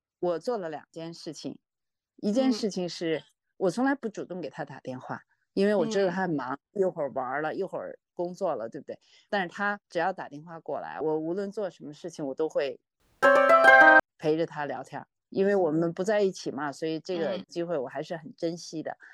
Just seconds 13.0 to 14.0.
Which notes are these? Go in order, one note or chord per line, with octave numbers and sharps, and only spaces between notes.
C4 C#5
D5
E5
C5 G5
D#4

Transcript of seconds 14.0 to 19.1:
陪着他聊天。因为我们不在一起嘛，所以这个机会我还是很珍惜的，